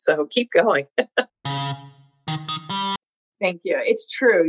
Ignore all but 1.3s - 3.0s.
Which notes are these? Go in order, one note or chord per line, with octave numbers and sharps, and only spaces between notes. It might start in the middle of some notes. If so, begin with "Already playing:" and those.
C#3
D#3
D#3
G3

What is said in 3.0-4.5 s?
Thank you. It's true.